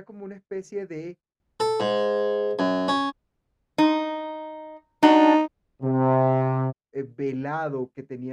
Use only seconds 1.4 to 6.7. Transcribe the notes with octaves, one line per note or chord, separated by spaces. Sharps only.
A4
G#2
F#2
C#4
D#4
D4 D#4 F#4
C3